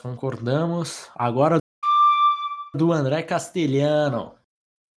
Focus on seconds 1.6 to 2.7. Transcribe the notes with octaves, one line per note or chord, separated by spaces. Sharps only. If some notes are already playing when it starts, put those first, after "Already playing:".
D6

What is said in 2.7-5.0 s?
do André Castelhano.